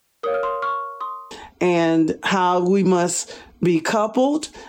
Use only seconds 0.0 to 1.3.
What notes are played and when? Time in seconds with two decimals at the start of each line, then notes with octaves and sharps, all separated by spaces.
0.23 A#4 C#5 F5 D#6
0.34 F6
0.43 C6 D#6
0.62 C#6 F6
1.00 C6 D#6